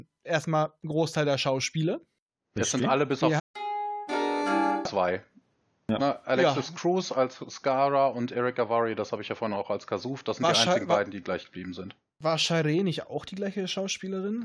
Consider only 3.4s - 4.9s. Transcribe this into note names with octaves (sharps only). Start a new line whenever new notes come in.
G#4
B3 D4 D#4 F#4 G#4 A#4
G3 A#3 C#4 E4 G#4